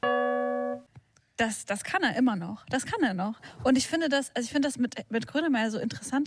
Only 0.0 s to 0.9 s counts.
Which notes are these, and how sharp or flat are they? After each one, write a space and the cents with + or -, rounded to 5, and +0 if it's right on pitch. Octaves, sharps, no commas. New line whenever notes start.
B3 +0 C#5 +40